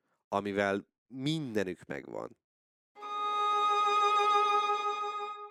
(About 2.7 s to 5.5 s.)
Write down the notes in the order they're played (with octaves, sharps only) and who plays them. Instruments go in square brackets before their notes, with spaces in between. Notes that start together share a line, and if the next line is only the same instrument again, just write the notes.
[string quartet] G#4 D#6